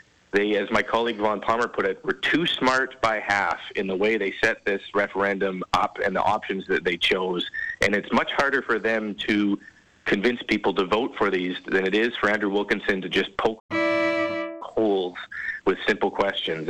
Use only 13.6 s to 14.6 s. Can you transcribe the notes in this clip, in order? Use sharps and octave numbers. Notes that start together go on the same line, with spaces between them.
E4 D5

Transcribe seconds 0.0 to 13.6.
they, as my colleague Vaughn Palmer put it, were too smart by half in the way they set this referendum up and the options that they chose. And it's much harder for them to convince people to vote for these than it is for Andrew Wilkinson to just poke